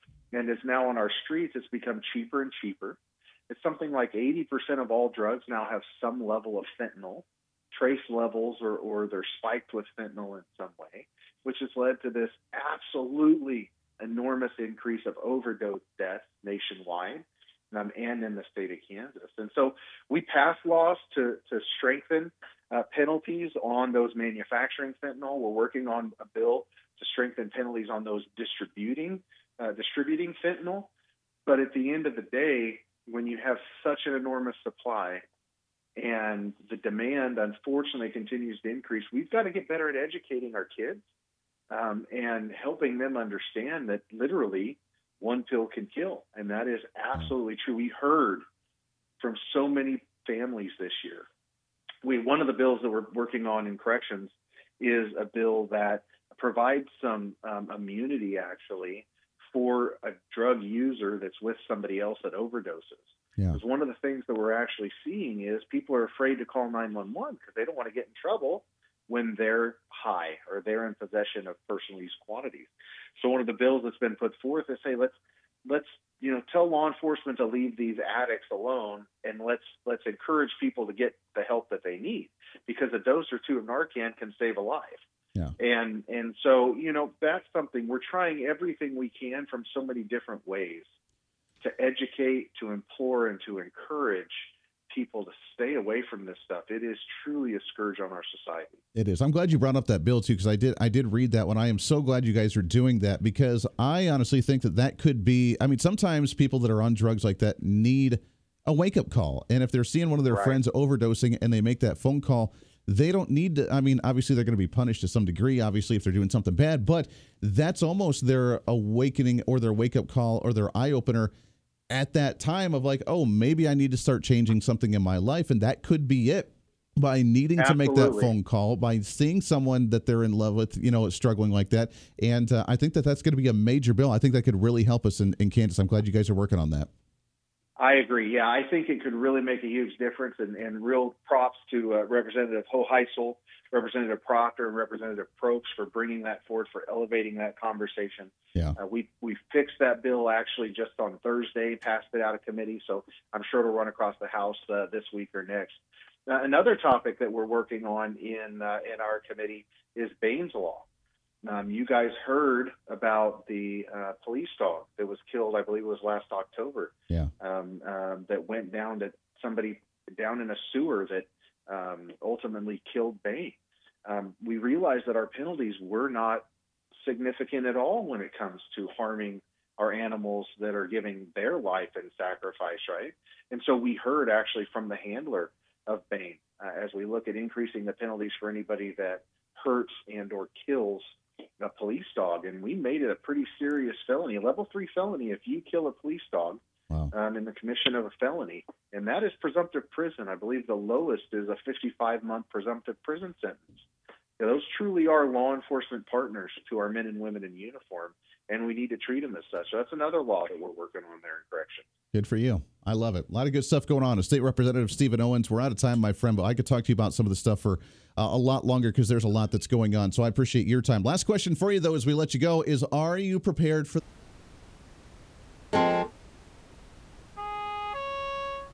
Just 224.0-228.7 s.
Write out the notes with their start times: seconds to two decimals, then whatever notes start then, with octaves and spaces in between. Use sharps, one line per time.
225.73 F3 G#3 A#3 C4 A4
227.39 G#4
227.94 C#5